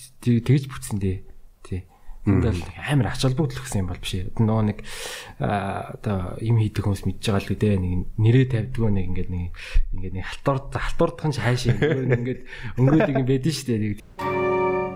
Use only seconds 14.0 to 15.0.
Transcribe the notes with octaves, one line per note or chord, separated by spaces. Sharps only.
G#2 C#3 F#3 D5 A#5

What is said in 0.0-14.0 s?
Тэгж бүтсэн дээ. Бол амар ач холбогдол өгсөн юм бол биш. Нөгөө нэг одоо юм хийдэг хүмүүс мэдж байгаа л үү дээ. Нэг нэрээ тавьдгаа нэг ингээд нэг ингээд нэг халтур халтурдах нь хайш юм. Ингээд өнгөрөөдөг юм байдэн шүү дээ.